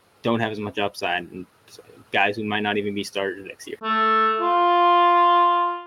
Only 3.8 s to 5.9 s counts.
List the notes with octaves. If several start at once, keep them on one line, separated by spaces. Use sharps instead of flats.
A3
F4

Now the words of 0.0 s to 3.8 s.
don't have as much upside and guys who might not even be started next year.